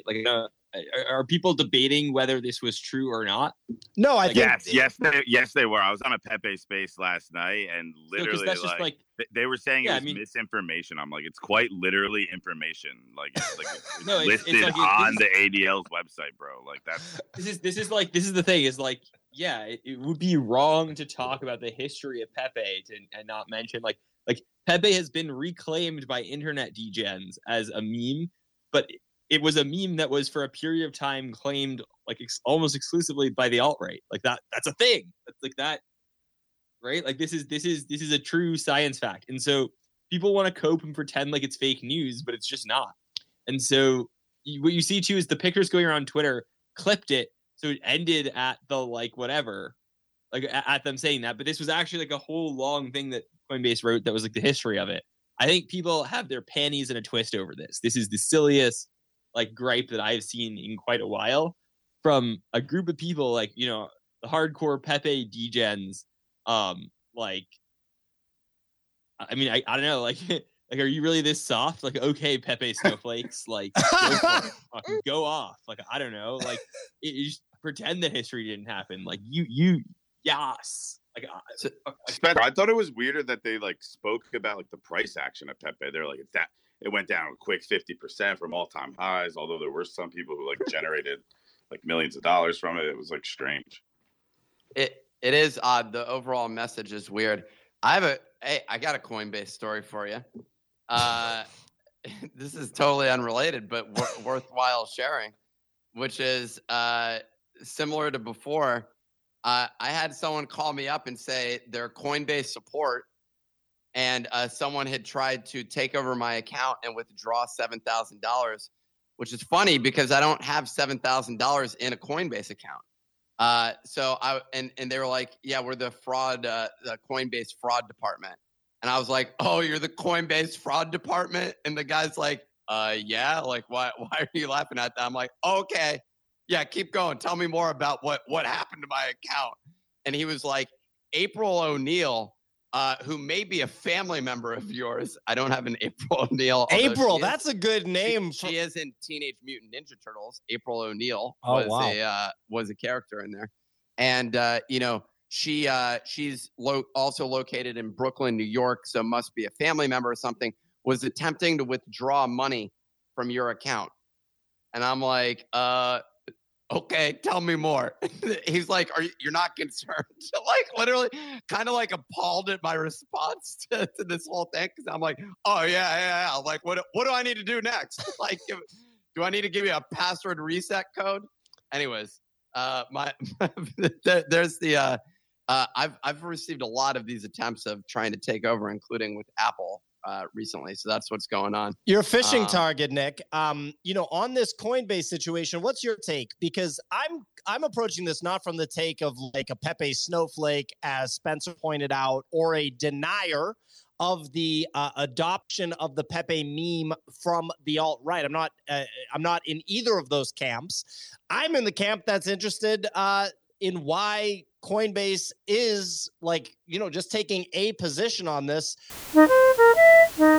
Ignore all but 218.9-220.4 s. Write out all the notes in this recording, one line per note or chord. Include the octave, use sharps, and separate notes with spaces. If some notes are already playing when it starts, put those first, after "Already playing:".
D#4
C5
A#4
E5
D#4